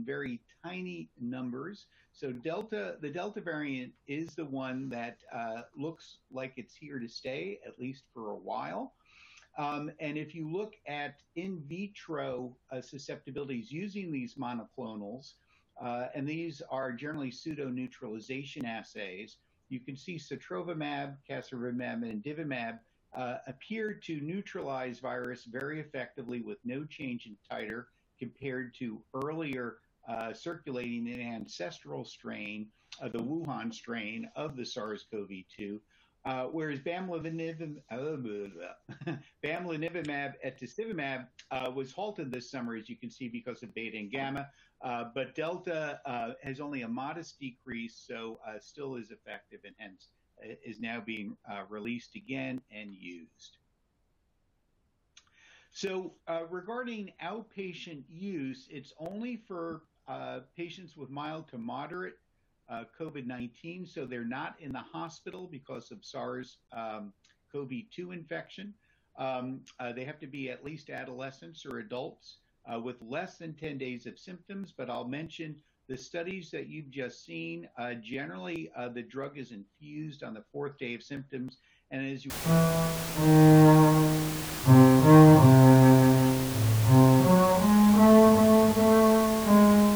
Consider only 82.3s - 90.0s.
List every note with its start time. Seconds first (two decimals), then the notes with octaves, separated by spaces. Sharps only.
82.46 E3
83.18 D#3
84.65 C3
85.02 D#3
85.39 C3
86.50 A2
86.87 C3
87.24 F#3
87.60 G#3
87.97 A3
88.34 A3
88.71 A3
89.45 G#3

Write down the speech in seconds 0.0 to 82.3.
very tiny numbers. So Delta, the Delta variant is the one that uh, looks like it's here to stay, at least for a while. Um, and if you look at in vitro uh, susceptibilities using these monoclonals, uh, and these are generally pseudo-neutralization assays, you can see sotrovimab, casirivimab, and imdevimab uh, appeared to neutralize virus very effectively with no change in titer compared to earlier uh, circulating an ancestral strain, uh, the Wuhan strain of the SARS-CoV-2, uh, whereas bamlanivimab, uh, bamlanivimab etesevimab uh, was halted this summer, as you can see, because of beta and gamma. Uh, but delta uh, has only a modest decrease, so uh, still is effective and hence is now being uh, released again and used. So uh, regarding outpatient use, it's only for uh, patients with mild to moderate uh, COVID-19, so they're not in the hospital because of SARS-CoV-2 um, infection. Um, uh, they have to be at least adolescents or adults uh, with less than 10 days of symptoms, but I'll mention the studies that you've just seen, uh, generally uh, the drug is infused on the fourth day of symptoms, and as you